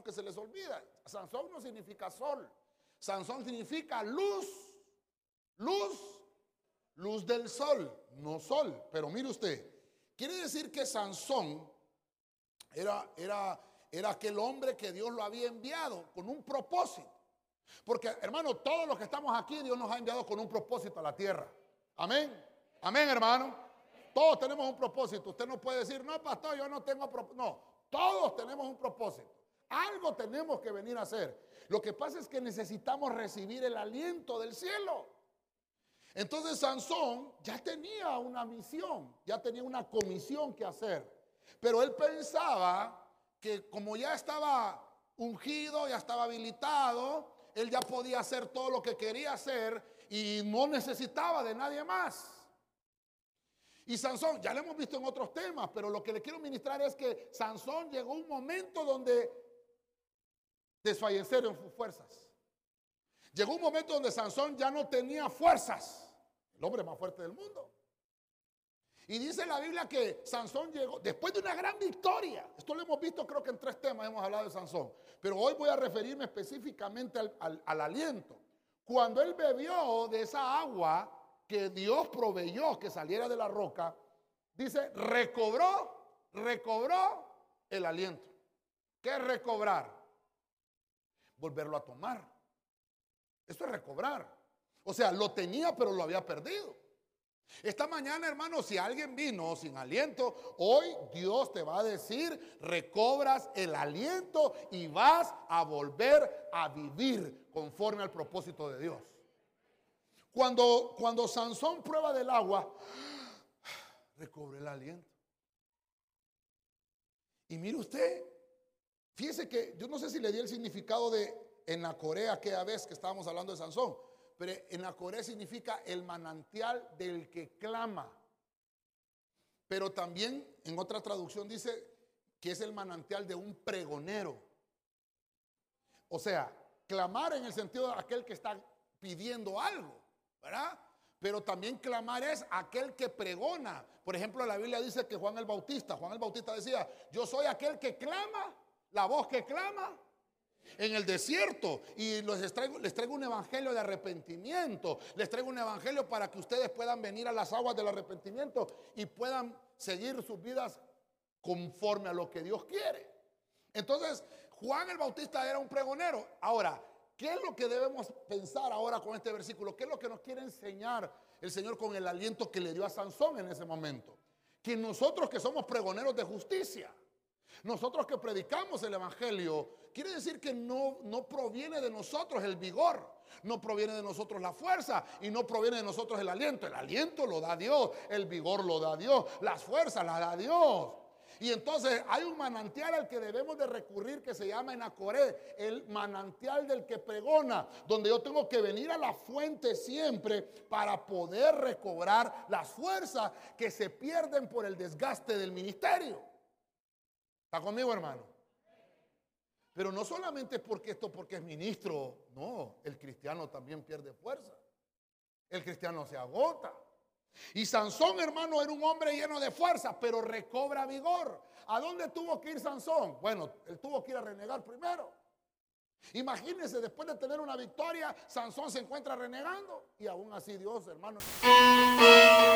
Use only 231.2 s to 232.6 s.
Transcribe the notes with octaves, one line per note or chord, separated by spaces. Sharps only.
B3
A#3 E5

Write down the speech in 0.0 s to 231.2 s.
que se les olvida. Sansón no significa sol. Sansón significa luz. Luz luz del sol, no sol. Pero mire usted, quiere decir que Sansón era, era, era aquel hombre que Dios lo había enviado con un propósito. Porque hermano, todos los que estamos aquí, Dios nos ha enviado con un propósito a la tierra. Amén. Amén, hermano. Todos tenemos un propósito. Usted no puede decir, no, pastor, yo no tengo propósito. No, todos tenemos un propósito. Algo tenemos que venir a hacer. Lo que pasa es que necesitamos recibir el aliento del cielo. Entonces Sansón ya tenía una misión, ya tenía una comisión que hacer. Pero él pensaba que como ya estaba ungido, ya estaba habilitado, él ya podía hacer todo lo que quería hacer y no necesitaba de nadie más. Y Sansón, ya lo hemos visto en otros temas, pero lo que le quiero ministrar es que Sansón llegó a un momento donde desfallecieron sus fuerzas. Llegó un momento donde Sansón ya no tenía fuerzas, el hombre más fuerte del mundo. Y dice la Biblia que Sansón llegó después de una gran victoria. Esto lo hemos visto creo que en tres temas hemos hablado de Sansón. Pero hoy voy a referirme específicamente al, al aliento. Cuando él bebió de esa agua que Dios proveyó que saliera de la roca, dice, recobró, recobró el aliento. ¿Qué es recobrar? Volverlo a tomar. Eso es recobrar. O sea, lo tenía pero lo había perdido. Esta mañana, hermano, si alguien vino sin aliento, hoy Dios te va a decir, recobras el aliento y vas a volver a vivir conforme al propósito de Dios. Cuando, cuando Sansón prueba del agua, recobre el aliento. Y mire usted, fíjese que yo no sé si le di el significado de en la Corea aquella vez que estábamos hablando de Sansón, pero en la Corea significa el manantial del que clama. Pero también en otra traducción dice que es el manantial de un pregonero. O sea, clamar en el sentido de aquel que está pidiendo algo. ¿Verdad? Pero también clamar es aquel que pregona. Por ejemplo, la Biblia dice que Juan el Bautista, Juan el Bautista decía, yo soy aquel que clama, la voz que clama en el desierto y traigo, les traigo un evangelio de arrepentimiento, les traigo un evangelio para que ustedes puedan venir a las aguas del arrepentimiento y puedan seguir sus vidas conforme a lo que Dios quiere. Entonces, Juan el Bautista era un pregonero. Ahora, ¿Qué es lo que debemos pensar ahora con este versículo? ¿Qué es lo que nos quiere enseñar el Señor con el aliento que le dio a Sansón en ese momento? Que nosotros que somos pregoneros de justicia, nosotros que predicamos el Evangelio, quiere decir que no, no proviene de nosotros el vigor, no proviene de nosotros la fuerza y no proviene de nosotros el aliento. El aliento lo da Dios, el vigor lo da Dios, las fuerzas las da Dios. Y entonces hay un manantial al que debemos de recurrir que se llama Enacoré, el manantial del que pregona, donde yo tengo que venir a la fuente siempre para poder recobrar las fuerzas que se pierden por el desgaste del ministerio. ¿Está conmigo, hermano? Pero no solamente porque esto porque es ministro, no, el cristiano también pierde fuerza. El cristiano se agota. Y Sansón, hermano, era un hombre lleno de fuerza, pero recobra vigor. ¿A dónde tuvo que ir Sansón? Bueno, él tuvo que ir a renegar primero. Imagínense, después de tener una victoria, Sansón se encuentra renegando. Y aún así Dios, hermano,